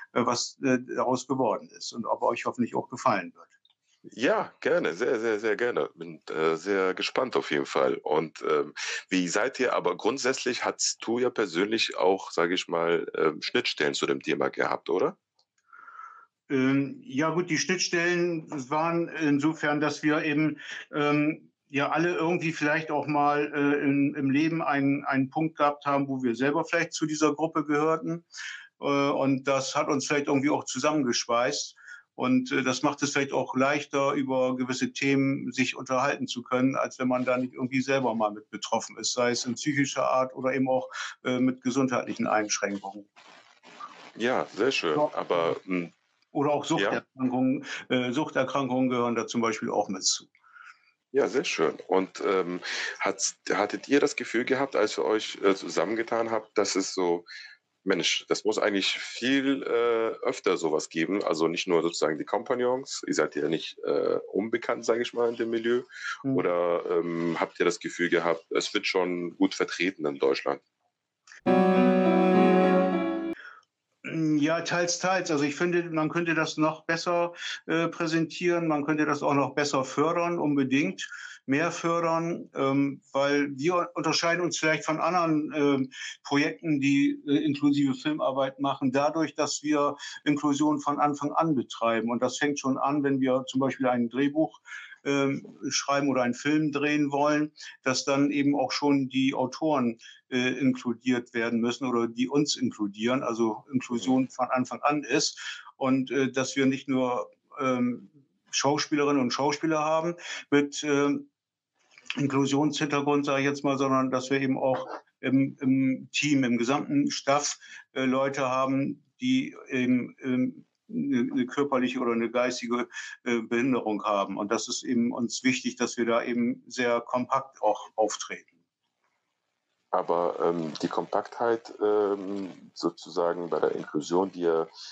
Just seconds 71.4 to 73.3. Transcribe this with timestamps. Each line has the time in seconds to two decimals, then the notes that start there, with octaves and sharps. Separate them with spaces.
71.47 F#3 G3
71.76 B3
72.05 E4
72.34 G#3
72.63 C#4
72.92 E4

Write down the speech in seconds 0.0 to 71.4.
äh, was äh, daraus geworden ist und ob euch hoffentlich auch gefallen wird. Ja, gerne, sehr, sehr, sehr gerne. Bin äh, sehr gespannt auf jeden Fall. Und ähm, wie seid ihr, aber grundsätzlich hast du ja persönlich auch, sage ich mal, äh, Schnittstellen zu dem Thema gehabt, oder? Ähm, ja gut, die Schnittstellen waren insofern, dass wir eben ähm, ja alle irgendwie vielleicht auch mal äh, in, im Leben einen, einen Punkt gehabt haben, wo wir selber vielleicht zu dieser Gruppe gehörten. Äh, und das hat uns vielleicht irgendwie auch zusammengeschweißt. Und äh, das macht es vielleicht auch leichter, über gewisse Themen sich unterhalten zu können, als wenn man da nicht irgendwie selber mal mit betroffen ist, sei es in psychischer Art oder eben auch äh, mit gesundheitlichen Einschränkungen. Ja, sehr schön. Aber mh, hm, oder auch Suchterkrankungen, ja. äh, Suchterkrankungen gehören da zum Beispiel auch mit zu. Ja, sehr schön. Und ähm, hat, hattet ihr das Gefühl gehabt, als ihr euch äh, zusammengetan habt, dass es so, Mensch, das muss eigentlich viel äh, öfter sowas geben. Also nicht nur sozusagen die Kompagnons, ihr seid ja nicht äh, unbekannt, sage ich mal, in dem Milieu. Mhm. Oder ähm, habt ihr das Gefühl gehabt, es wird schon gut vertreten in Deutschland?